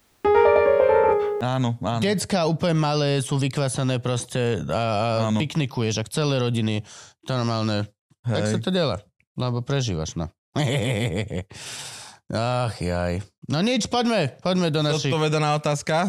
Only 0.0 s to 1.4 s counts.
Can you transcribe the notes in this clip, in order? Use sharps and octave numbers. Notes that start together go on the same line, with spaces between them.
G#4
A#4
D5
D5
C#5
C5
A4
A#4
A4
G#4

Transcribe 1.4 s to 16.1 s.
Áno, áno. Decka úplne malé sú vykvasané proste a, a Áno. piknikuješ, ak celé rodiny, to normálne. Tak Hej. sa to delá, lebo prežívaš, no. Ach jaj. No nič, poďme, poďme do našich Zodpovedaná otázka.